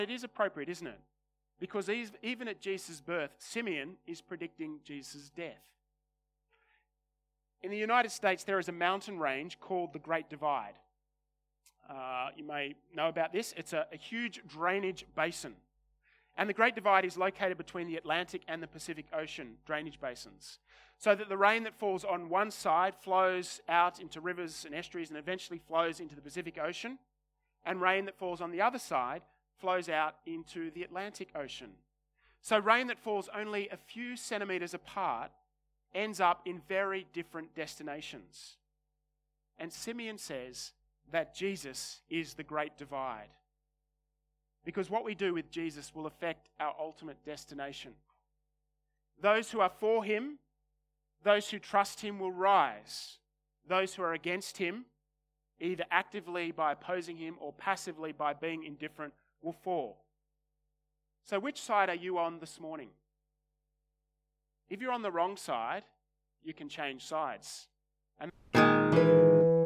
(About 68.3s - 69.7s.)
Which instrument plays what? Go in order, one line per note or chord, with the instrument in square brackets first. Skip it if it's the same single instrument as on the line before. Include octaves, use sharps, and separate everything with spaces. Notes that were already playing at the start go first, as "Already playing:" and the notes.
[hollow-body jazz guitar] A#2 D#3 G#3
[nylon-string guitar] E3 B4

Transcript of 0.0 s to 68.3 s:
it is appropriate, isn't it? Because even at Jesus' birth, Simeon is predicting Jesus' death. In the United States, there is a mountain range called the Great Divide. Uh, you may know about this. It's a, a huge drainage basin and the Great Divide is located between the Atlantic and the Pacific Ocean drainage basins. So that the rain that falls on one side flows out into rivers and estuaries and eventually flows into the Pacific Ocean. And rain that falls on the other side flows out into the Atlantic Ocean. So rain that falls only a few centimeters apart ends up in very different destinations. And Simeon says that Jesus is the Great Divide. Because what we do with Jesus will affect our ultimate destination. Those who are for him, those who trust him will rise. Those who are against him, either actively by opposing him or passively by being indifferent, will fall. So, which side are you on this morning? If you're on the wrong side, you can change sides. And